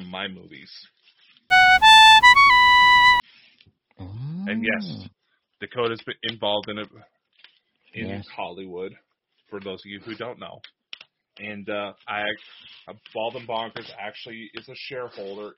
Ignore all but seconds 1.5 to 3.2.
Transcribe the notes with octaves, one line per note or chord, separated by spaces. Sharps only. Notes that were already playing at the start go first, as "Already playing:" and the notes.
Already playing: F#5
A5
B5
C#6
B5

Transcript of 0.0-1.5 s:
of my movies.